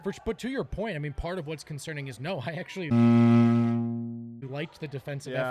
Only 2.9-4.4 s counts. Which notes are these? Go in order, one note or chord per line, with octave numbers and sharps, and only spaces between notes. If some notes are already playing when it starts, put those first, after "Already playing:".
Already playing: A#2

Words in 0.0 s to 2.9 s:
For, but to your point, I mean, part of what's concerning is no, I actually